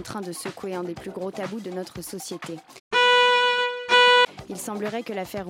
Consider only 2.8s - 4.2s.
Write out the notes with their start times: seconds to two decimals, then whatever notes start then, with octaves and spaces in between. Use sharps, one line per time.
2.93 B4
3.89 B4